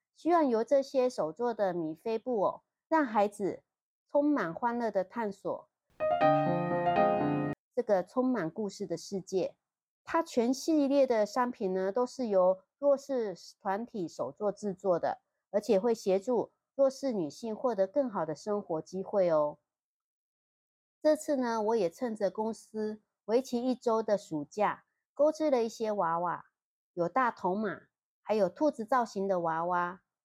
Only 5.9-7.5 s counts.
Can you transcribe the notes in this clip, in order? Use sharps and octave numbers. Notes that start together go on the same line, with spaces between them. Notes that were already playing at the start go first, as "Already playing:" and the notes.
D#5
F5
D3 D#5 G5
F3
F3
F5
G#3 D#5 G5
D3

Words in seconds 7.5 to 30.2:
这个充满故事的世界，它全系列的商品呢，都是由弱势团体手作制作的，而且会协助弱势女性获得更好的生活机会哦。这次呢，我也趁着公司为期一周的暑假，购置了一些娃娃，有大头马，还有兔子造型的娃娃。